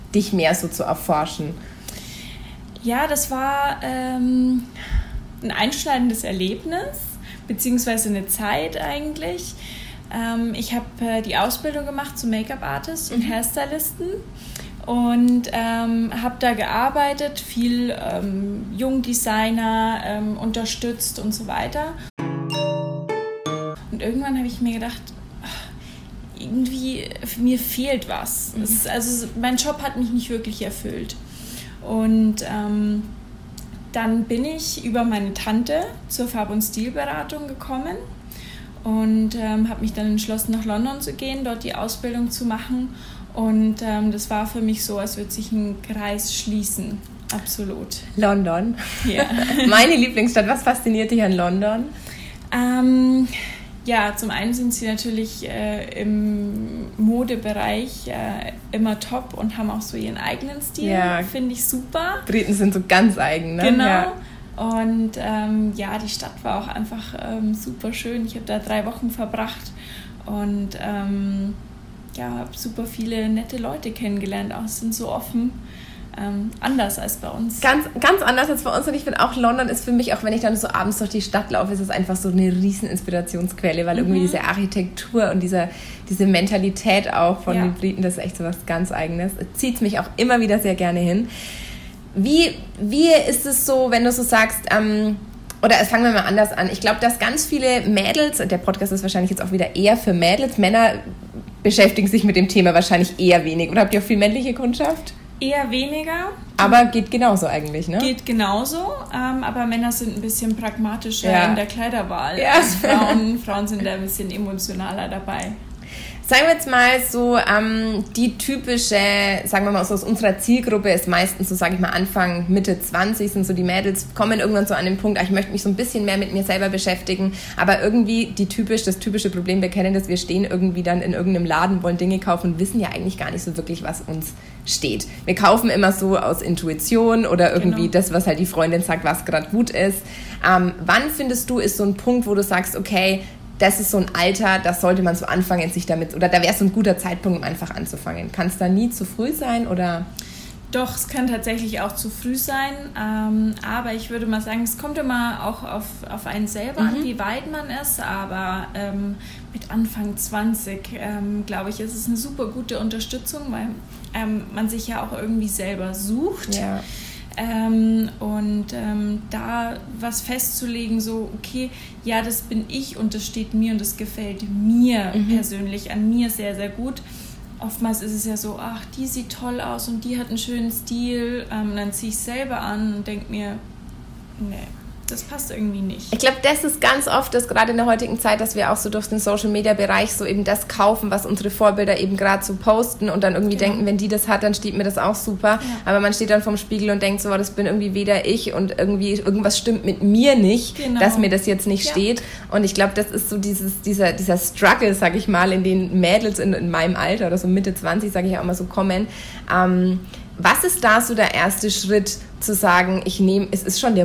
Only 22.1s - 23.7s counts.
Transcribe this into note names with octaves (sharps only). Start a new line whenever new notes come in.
C#3 E3
D5 A#5 F7
A4
D#3 D6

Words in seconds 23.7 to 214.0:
Und irgendwann habe ich mir gedacht, ach, irgendwie mir fehlt was. Mhm. Ist, also mein Job hat mich nicht wirklich erfüllt. Und ähm, dann bin ich über meine Tante zur Farb- und Stilberatung gekommen und ähm, habe mich dann entschlossen, nach London zu gehen, dort die Ausbildung zu machen. Und ähm, das war für mich so, als würde sich ein Kreis schließen. Absolut. London. Ja. Meine Lieblingsstadt. Was fasziniert dich an London? Ähm, ja, zum einen sind sie natürlich äh, im Modebereich äh, immer top und haben auch so ihren eigenen Stil. Ja. Finde ich super. Briten sind so ganz eigen, ne? Genau. Ja. Und ähm, ja, die Stadt war auch einfach ähm, super schön. Ich habe da drei Wochen verbracht und ähm, ja, habe super viele nette Leute kennengelernt. Auch sind so offen. Ähm, anders als bei uns. Ganz, ganz anders als bei uns. Und ich finde auch, London ist für mich, auch wenn ich dann so abends durch die Stadt laufe, ist es einfach so eine riesen Inspirationsquelle, weil mhm. irgendwie diese Architektur und diese, diese Mentalität auch von ja. den Briten, das ist echt so was ganz Eigenes. Zieht mich auch immer wieder sehr gerne hin. Wie, wie ist es so, wenn du so sagst, ähm, oder fangen wir mal anders an. Ich glaube, dass ganz viele Mädels, der Podcast ist wahrscheinlich jetzt auch wieder eher für Mädels, Männer beschäftigen sich mit dem Thema wahrscheinlich eher wenig. Oder habt ihr auch viel männliche Kundschaft? Eher weniger. Aber geht genauso eigentlich, ne? Geht genauso, ähm, aber Männer sind ein bisschen pragmatischer ja. in der Kleiderwahl ja. als Frauen. Frauen sind da ein bisschen emotionaler dabei. Sagen wir jetzt mal so, ähm, die typische, sagen wir mal so aus unserer Zielgruppe ist meistens so, sage ich mal, Anfang, Mitte 20 sind so die Mädels, kommen irgendwann so an den Punkt, ah, ich möchte mich so ein bisschen mehr mit mir selber beschäftigen, aber irgendwie die typisch, das typische Problem, wir kennen das, wir stehen irgendwie dann in irgendeinem Laden, wollen Dinge kaufen und wissen ja eigentlich gar nicht so wirklich, was uns steht. Wir kaufen immer so aus Intuition oder irgendwie genau. das, was halt die Freundin sagt, was gerade gut ist. Ähm, wann findest du, ist so ein Punkt, wo du sagst, okay, das ist so ein Alter, das sollte man so anfangen, sich damit, oder da wäre es so ein guter Zeitpunkt, um einfach anzufangen. Kann es da nie zu früh sein oder? Doch, es kann tatsächlich auch zu früh sein, ähm, aber ich würde mal sagen, es kommt immer auch auf, auf einen selber mhm. an, wie weit man ist, aber ähm, mit Anfang 20, ähm, glaube ich, ist es eine super gute Unterstützung, weil ähm, man sich ja auch irgendwie selber sucht. Ja. Ähm, und ähm, da was festzulegen, so, okay, ja, das bin ich und das steht mir und das gefällt mir mhm. persönlich, an mir sehr, sehr gut. Oftmals ist es ja so, ach, die sieht toll aus und die hat einen schönen Stil. Ähm, dann ziehe ich es selber an und denke mir, nee, das passt irgendwie nicht. Ich glaube, das ist ganz oft das gerade in der heutigen Zeit, dass wir auch so durch den Social Media Bereich so eben das kaufen, was unsere Vorbilder eben gerade so posten und dann irgendwie genau. denken, wenn die das hat, dann steht mir das auch super. Ja. Aber man steht dann vorm Spiegel und denkt so, das bin irgendwie weder ich und irgendwie irgendwas stimmt mit mir nicht, genau. dass mir das jetzt nicht ja. steht. Und ich glaube, das ist so dieses, dieser, dieser Struggle, sag ich mal, in den Mädels in, in meinem Alter oder so Mitte 20, sage ich auch mal so, kommen. Ähm, was ist da so der erste Schritt, zu sagen, ich nehme, es ist schon der